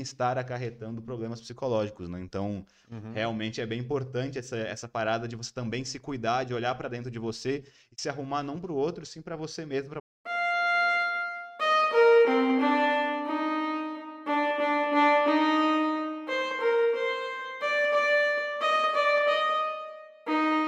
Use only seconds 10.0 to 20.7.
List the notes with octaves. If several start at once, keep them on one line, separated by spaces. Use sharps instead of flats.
F5
D#5
A#4
C4
D4
D#4
D4
D4
D4
D#4
C5
A#4
C5
D5
D5
D#5
D5
D#5
D#4